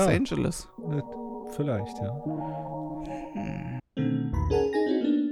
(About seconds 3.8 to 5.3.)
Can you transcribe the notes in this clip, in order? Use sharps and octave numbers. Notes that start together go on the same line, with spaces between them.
B2 D3 D#3 A3 C4
B1 E2 A#2 D#3 A#5 B5
C#4 G#4 A#4 F#5 G#5 A5
D#4 G#4 G#5 A#6
C4 C#4 D#4 E4 F#4
A#3 B3 D4